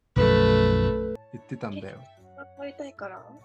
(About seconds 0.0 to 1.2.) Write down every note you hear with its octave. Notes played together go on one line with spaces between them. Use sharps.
B1 F#2 F3 A3 B4